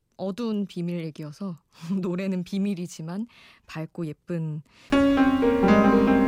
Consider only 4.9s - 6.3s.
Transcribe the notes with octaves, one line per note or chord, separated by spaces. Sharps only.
C#4
C4
A#3
G3
G#3
C4
A#3
C4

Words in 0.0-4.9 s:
어두운 비밀 얘기여서 노래는 비밀이지만 밝고 예쁜